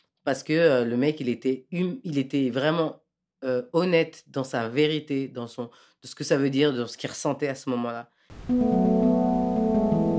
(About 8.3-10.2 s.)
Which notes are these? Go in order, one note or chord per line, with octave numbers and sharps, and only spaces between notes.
B3
A3
F#3
A3
B3
A3
G#3
E3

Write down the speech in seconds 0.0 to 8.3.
parce que euh, le mec, il était, hum- il était vraiment euh, honnête dans sa vérité, dans son, de ce que ça veut dire, de ce qu'il ressentait à ce moment-là.